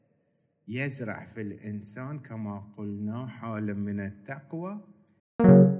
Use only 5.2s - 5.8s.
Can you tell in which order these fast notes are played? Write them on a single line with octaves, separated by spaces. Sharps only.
A#3 F#3 C#3